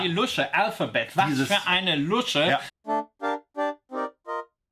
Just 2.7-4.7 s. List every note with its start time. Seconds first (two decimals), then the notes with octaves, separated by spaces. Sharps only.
2.87 A3 D4 A4
3.22 D4 G4 A#4 F5 A5
3.57 D4 G4 D5 A5
3.92 C4 D#4 G4 A#4 D5
4.27 F4 A#4 D#5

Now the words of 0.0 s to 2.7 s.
die Lusche, Alphabet, was Dieses, für eine Lusche, ja.